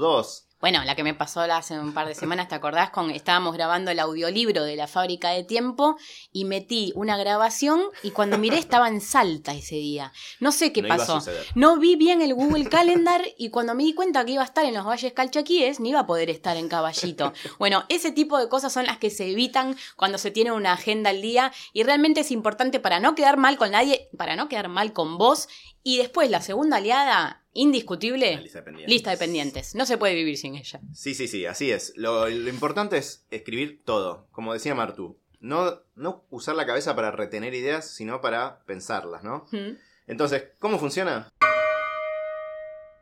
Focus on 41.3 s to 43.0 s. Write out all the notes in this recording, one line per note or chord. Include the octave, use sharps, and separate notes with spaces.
D#5 D6 D#6 F#6 C7 D7